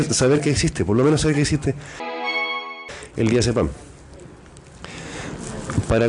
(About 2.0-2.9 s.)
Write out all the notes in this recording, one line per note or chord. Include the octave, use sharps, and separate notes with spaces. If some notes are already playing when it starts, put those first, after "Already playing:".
Already playing: B3 E4 G#4
C#6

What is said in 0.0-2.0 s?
saber que existe, por lo menos saber que existe